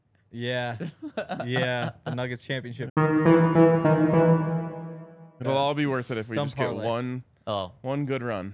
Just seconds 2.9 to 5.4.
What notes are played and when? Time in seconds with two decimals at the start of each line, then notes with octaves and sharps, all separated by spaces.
2.97 D#3
3.25 E3
3.55 E3
3.84 D#3
4.13 E3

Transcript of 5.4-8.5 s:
It'll bet. all be worth it if we Dumb just get parlay. one Oh, one good run.